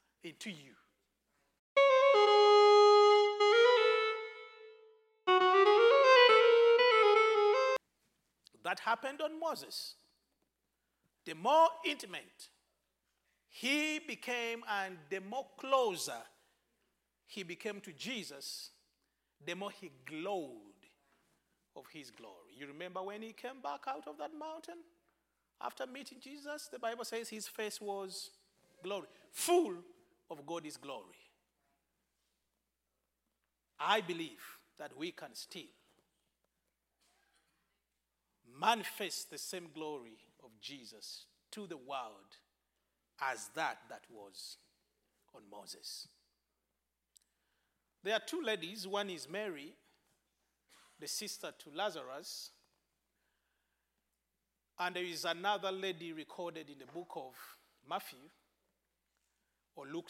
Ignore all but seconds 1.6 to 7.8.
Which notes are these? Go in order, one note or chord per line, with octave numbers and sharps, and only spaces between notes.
C#5
C5
C#5
G#4
G#4
G#4
A#4
B4
A4
F#4
F#4
G4
G#4
A#4
C#5
C5
B4
A4
A#4
B4
A4
G#4
A4
G#4
C5